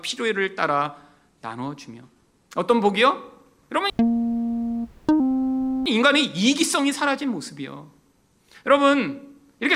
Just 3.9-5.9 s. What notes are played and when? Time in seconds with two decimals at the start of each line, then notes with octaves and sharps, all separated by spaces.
3.99 A#3
5.09 D#4
5.20 C4